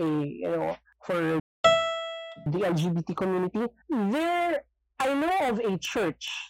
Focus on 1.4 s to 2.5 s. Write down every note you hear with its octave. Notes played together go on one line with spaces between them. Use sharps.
E5